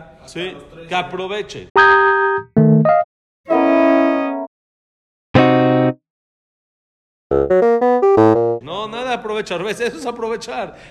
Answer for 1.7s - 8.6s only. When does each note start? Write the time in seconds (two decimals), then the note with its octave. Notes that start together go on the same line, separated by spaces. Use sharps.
1.76 G4 A#5 D#6 G6 G#6
2.57 D#3 A3
2.85 D#5 F5
3.50 A3 B3 C#4 E4 A#4 D#5
5.35 C3 B3 C4 D#4 F#4
7.31 C#2
7.50 F#3
7.62 A#3
7.81 B3
8.02 G4
8.17 A2
8.35 A#2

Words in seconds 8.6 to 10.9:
No, nada de aprovechar. ¿Ves? Eso es aprovechar.